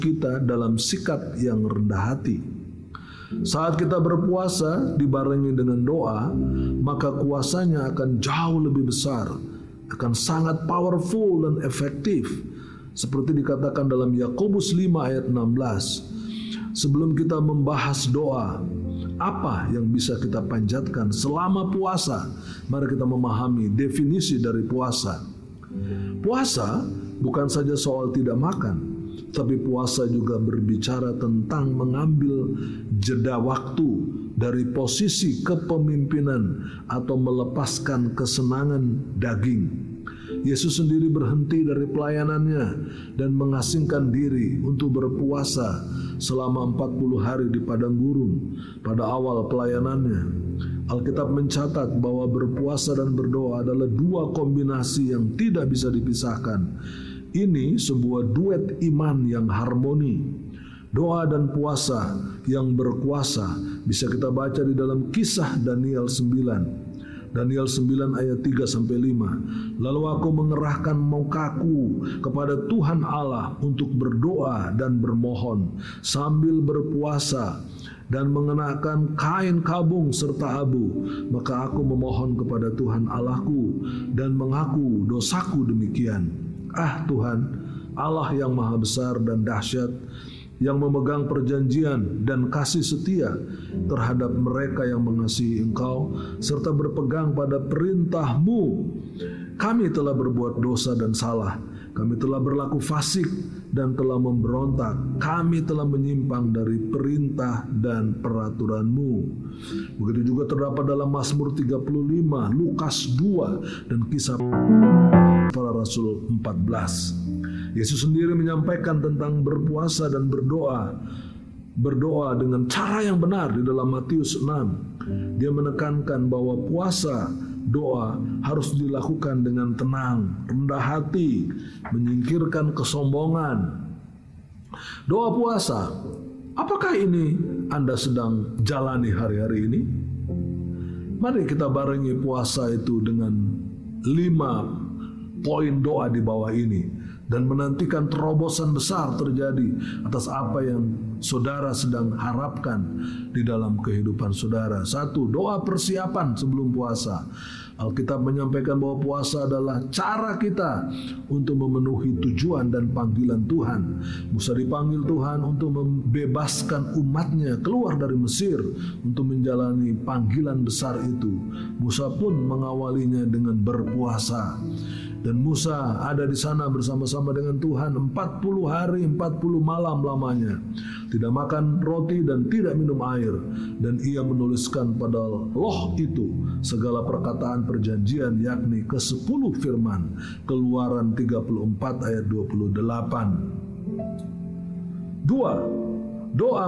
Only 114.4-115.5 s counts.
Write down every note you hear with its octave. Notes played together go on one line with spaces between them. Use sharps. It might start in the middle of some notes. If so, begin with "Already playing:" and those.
Already playing: B2
B1
A3
B3
F3
F2 F3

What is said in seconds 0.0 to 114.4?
kita dalam sikap yang rendah hati. Saat kita berpuasa dibarengi dengan doa, maka kuasanya akan jauh lebih besar, akan sangat powerful dan efektif. Seperti dikatakan dalam Yakobus 5 ayat 16. Sebelum kita membahas doa, apa yang bisa kita panjatkan selama puasa? Mari kita memahami definisi dari puasa. Puasa bukan saja soal tidak makan, tapi puasa juga berbicara tentang mengambil jeda waktu dari posisi kepemimpinan atau melepaskan kesenangan daging. Yesus sendiri berhenti dari pelayanannya dan mengasingkan diri untuk berpuasa selama 40 hari di padang gurun pada awal pelayanannya. Alkitab mencatat bahwa berpuasa dan berdoa adalah dua kombinasi yang tidak bisa dipisahkan ini sebuah duet iman yang harmoni. Doa dan puasa yang berkuasa bisa kita baca di dalam kisah Daniel 9. Daniel 9 ayat 3 sampai 5. Lalu aku mengerahkan mukaku kepada Tuhan Allah untuk berdoa dan bermohon sambil berpuasa dan mengenakan kain kabung serta abu, maka aku memohon kepada Tuhan Allahku dan mengaku dosaku demikian. Ah Tuhan, Allah yang maha besar dan dahsyat, yang memegang perjanjian dan kasih setia terhadap mereka yang mengasihi Engkau, serta berpegang pada perintahmu. Kami telah berbuat dosa dan salah, kami telah berlaku fasik dan telah memberontak. Kami telah menyimpang dari perintah dan peraturanmu. Begitu juga terdapat dalam Mazmur 35, Lukas 2, dan kisah